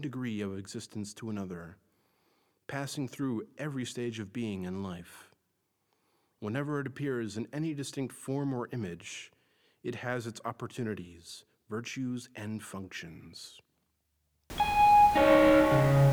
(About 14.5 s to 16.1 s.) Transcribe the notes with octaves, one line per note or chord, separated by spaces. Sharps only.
G#5
D#4 C#5
C#3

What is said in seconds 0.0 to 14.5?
degree of existence to another, passing through every stage of being and life. Whenever it appears in any distinct form or image, it has its opportunities, virtues, and functions.